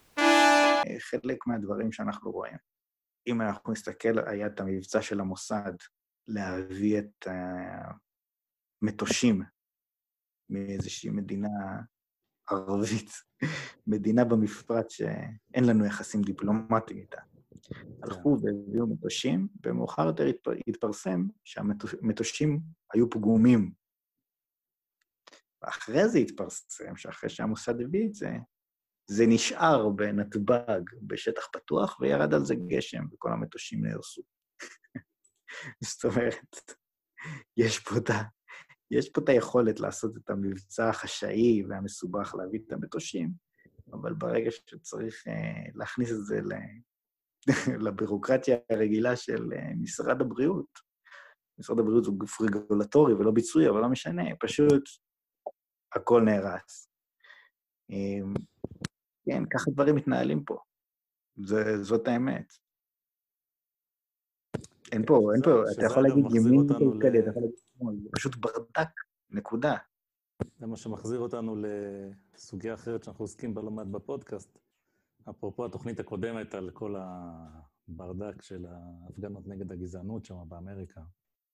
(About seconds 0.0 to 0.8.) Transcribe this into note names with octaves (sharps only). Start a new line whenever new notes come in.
D4 E4 G#5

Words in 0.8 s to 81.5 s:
חלק מהדברים שאנחנו רואים. אם אנחנו נסתכל, היה את המבצע של המוסד להביא את המטושים מאיזושהי מדינה ערבית, מדינה במפרט שאין לנו יחסים דיפלומטיים איתה. הלכו והביאו מטושים, ומאוחר יותר התפרסם שהמטושים היו פגומים. ואחרי זה התפרסם, שאחרי שהמוסד הביא את זה, זה נשאר בנתב"ג, בשטח פתוח, וירד על זה גשם, וכל המטושים נהרסו. זאת אומרת, יש פה את ה... יש פה את היכולת לעשות את המבצע החשאי והמסובך להביא את המטושים, אבל ברגע שצריך uh, להכניס את זה לבירוקרטיה הרגילה של uh, משרד הבריאות, משרד הבריאות הוא גוף רגולטורי ולא ביצועי, אבל לא משנה, פשוט הכל נהרס. Um, כן, ככה דברים מתנהלים פה. זה, זאת האמת. אין פה, אין פה, אתה יכול להגיד ימין כלכלי, אתה יכול להגיד שמאל, זה פשוט ברדק, נקודה. זה מה שמחזיר אותנו לסוגיה אחרת שאנחנו עוסקים בה לא מעט בפודקאסט. אפרופו התוכנית הקודמת על כל הברדק של ההפגנות נגד הגזענות שם באמריקה.